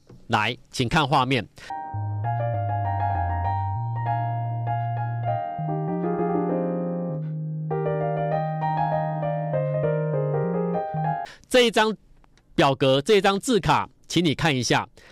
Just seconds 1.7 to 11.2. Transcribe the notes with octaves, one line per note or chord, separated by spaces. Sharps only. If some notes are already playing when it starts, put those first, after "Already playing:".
Already playing: G5 A#5
G#2
A#2 F5 G#5
D5 F5
G#2 D5 F5
F5 G#5
G2 G5 A#5
F5 G#5
G5
F2 F5 G#5
A#5
G2 G5 A#5
A#2
A#5
F5 G#5
F5 G#5
F5 G#5
F5
D#5 G5
D#3
D#4 G4
F3 D#4 G4
F4 G#4
G4
F3 F4 G#4
G4
D4 F4
C4 D#4
D#3
G4 A#4
A#4 D5
D5 F5
D5 F5
D#5 G5
G5 A#5
F5 G#5
D#5 G5
D5 F5
D3 C5 D#5
D#5
D#3 A#4 D5
D3 G#4 C5
G4 A#4
F3
G#4 C5
D#5 G5
D#3 G5
F5 G#5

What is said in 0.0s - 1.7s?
来，请看画面